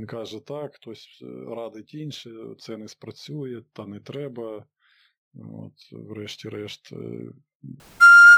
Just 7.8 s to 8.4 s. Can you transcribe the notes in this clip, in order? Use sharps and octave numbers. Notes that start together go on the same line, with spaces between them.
F6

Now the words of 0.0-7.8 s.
каже так, хтось радить інше, це не спрацює, та не треба. От, Врешті-решт, е,